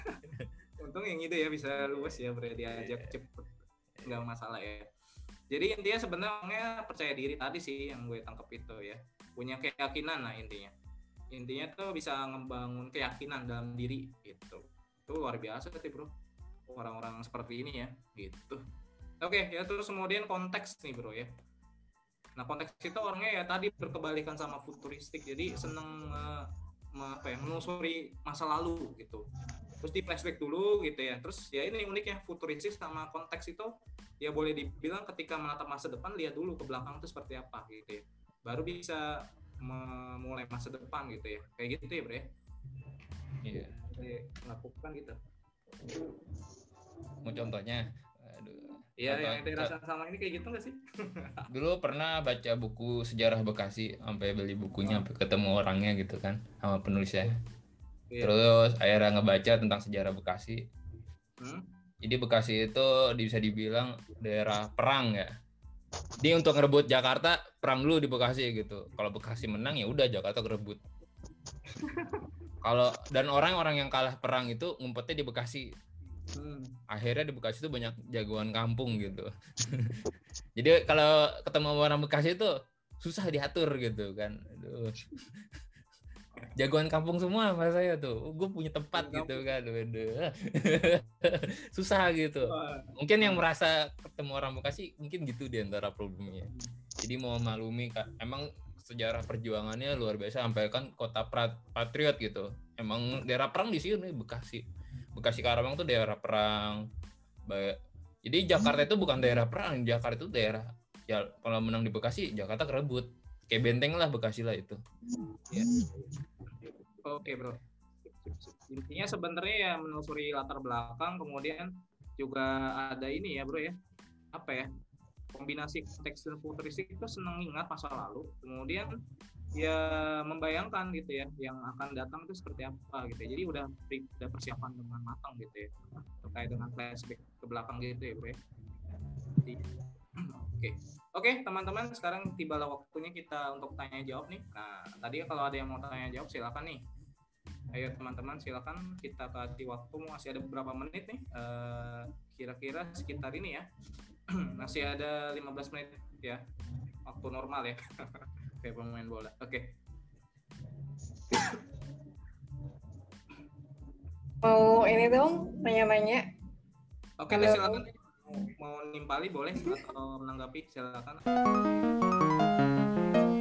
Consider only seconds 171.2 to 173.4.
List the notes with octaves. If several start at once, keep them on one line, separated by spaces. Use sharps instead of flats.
B3 F5
F#5
G#3 C#6
D#6
D#4
A#3
F#3 C#6
D#6
D#3 C#6
B5
G#3 F5
C#3
G#3
F3
A#3 D#5